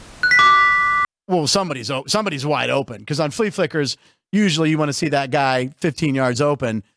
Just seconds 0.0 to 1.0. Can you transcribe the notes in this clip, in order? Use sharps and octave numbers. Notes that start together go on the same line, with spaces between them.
F#6
B6
D6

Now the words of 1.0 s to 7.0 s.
well, somebody's somebody's wide open. Because on flea flickers, usually you want to see that guy 15 yards open.